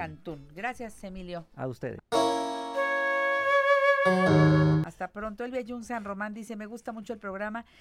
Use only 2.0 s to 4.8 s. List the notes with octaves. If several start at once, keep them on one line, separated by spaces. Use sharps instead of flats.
A#3 C#4 E4
C#5
F#3
D#2 G#2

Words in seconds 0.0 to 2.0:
Cantún. Gracias, Emilio. A ustedes.